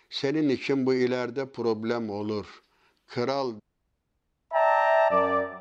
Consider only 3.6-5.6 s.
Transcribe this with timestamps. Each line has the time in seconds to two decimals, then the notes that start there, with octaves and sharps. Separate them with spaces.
4.53 D5 E5 G5 A5 A#5
5.10 F#2 D5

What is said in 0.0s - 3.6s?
senin için bu ileride problem olur. Kral